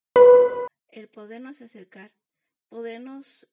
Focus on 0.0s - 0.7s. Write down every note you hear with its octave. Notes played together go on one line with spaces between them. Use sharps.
B4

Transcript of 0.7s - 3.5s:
el podernos acercar, podernos